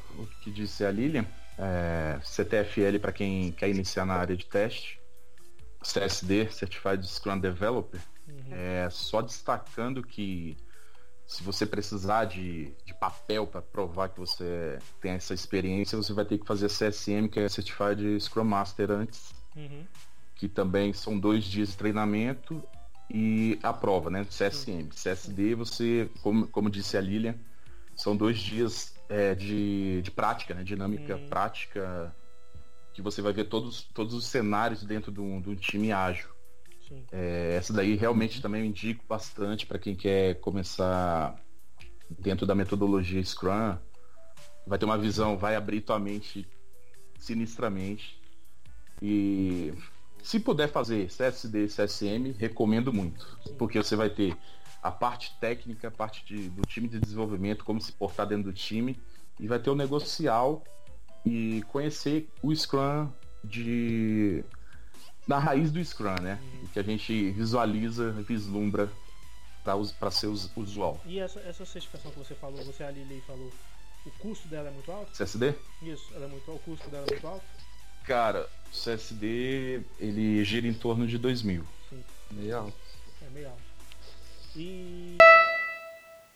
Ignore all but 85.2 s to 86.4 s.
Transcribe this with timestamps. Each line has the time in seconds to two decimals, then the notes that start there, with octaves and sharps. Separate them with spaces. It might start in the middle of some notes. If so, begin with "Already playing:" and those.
Already playing: E5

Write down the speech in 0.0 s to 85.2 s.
o que disse a Lilian, é, CTFL para quem quer iniciar na área de teste, CSD, Certified Scrum Developer, Uhum. é, só destacando que se você precisar de, de papel para provar que você tem essa experiência, você vai ter que fazer CSM, que é Certified Scrum Master antes, Uhum. que também são dois dias de treinamento e a prova, né? CSM. CSD, você, como, como disse a Lilian, são dois dias é, de, de prática, né? Dinâmica Uhum. prática, que você vai ver todos, todos os cenários dentro de um, de um time ágil. Sim. É, essa daí realmente também eu indico bastante para quem quer começar dentro da metodologia Scrum. Vai ter uma visão, vai abrir tua mente sinistramente. E se puder fazer CSD, CSM, recomendo muito. Porque você vai ter a parte técnica, a parte de- do time de desenvolvimento, como se portar dentro do time, e vai ter o negocial e conhecer o Scrum de da raiz do Scrum, né? Que a gente visualiza, vislumbra para ser us- usual. E essa, essa certificação que você falou, você a Lili falou, o custo dela é muito alto? CSD? Isso, ela é muito, o custo dela é muito alto? Cara, o CSD ele gira em torno de 2 mil. meio alto. É meio alto. E.